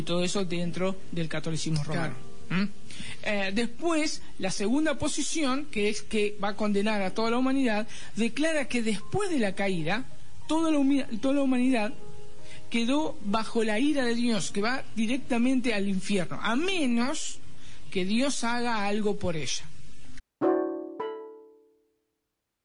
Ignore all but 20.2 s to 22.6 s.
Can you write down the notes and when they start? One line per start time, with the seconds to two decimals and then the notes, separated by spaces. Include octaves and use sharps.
20.41 D4 E4 F#4 C5 D5
21.00 A4 B5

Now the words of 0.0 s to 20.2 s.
todo eso dentro del catolicismo romano. ¿Mm? Eh, después, la segunda posición, que es que va a condenar a toda la humanidad, declara que después de la caída, toda la, toda la humanidad quedó bajo la ira de Dios, que va directamente al infierno, a menos que Dios haga algo por ella.